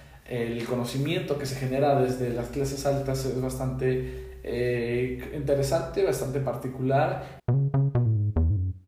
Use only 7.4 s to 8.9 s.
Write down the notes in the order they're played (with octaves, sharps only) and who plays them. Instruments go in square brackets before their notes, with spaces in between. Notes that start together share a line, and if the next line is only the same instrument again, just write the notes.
[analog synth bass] B2
C#3
C#3
B2
A2
G#2
E2
G#2
F#2